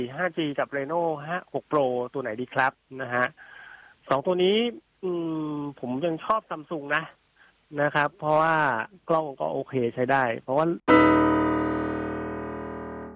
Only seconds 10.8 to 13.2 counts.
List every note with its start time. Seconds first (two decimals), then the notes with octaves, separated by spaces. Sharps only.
10.88 D#1 D#4 B4 E6 B6